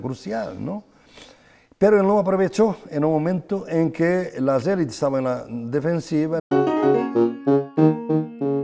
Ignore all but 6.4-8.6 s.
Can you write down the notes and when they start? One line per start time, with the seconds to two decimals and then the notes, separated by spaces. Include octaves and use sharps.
6.51 C#3 F#4
6.67 D#4
6.77 G#4
6.82 C#3 F#4
6.94 A#3
6.98 C#4
7.15 A#2
7.47 C#3
7.77 D#3 A#3
8.09 D#3
8.41 C#3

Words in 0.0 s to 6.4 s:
crucial, ¿no? Pero él no aprovechó en un momento en que las élites estaban en la defensiva,